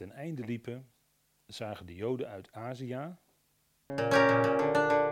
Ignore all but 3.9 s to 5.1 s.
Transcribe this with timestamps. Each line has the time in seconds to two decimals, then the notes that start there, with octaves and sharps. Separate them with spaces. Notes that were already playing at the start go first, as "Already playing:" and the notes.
Already playing: C#3
3.98 A#2
4.11 C#4 G4 A#4
4.29 A#2
4.44 A#2
4.59 D3
4.75 D4
4.90 D3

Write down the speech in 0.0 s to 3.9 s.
ten einde liepen, zagen de Joden uit Azië